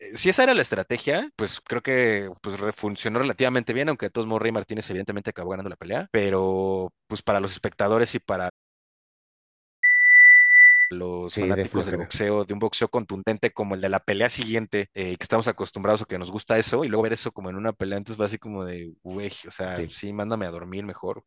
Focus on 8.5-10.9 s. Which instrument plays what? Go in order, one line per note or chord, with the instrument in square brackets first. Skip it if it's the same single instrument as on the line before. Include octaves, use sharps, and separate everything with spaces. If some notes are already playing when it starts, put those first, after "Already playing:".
[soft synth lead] B6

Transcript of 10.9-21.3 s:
los Sí, de fanáticos del flojera. boxeo, de un boxeo contundente como el de la pelea siguiente, eh, que estamos acostumbrados o que nos gusta eso, y luego ver eso como en una pelea, entonces fue así como de, güey, o sea, Sí. sí, mándame a dormir mejor.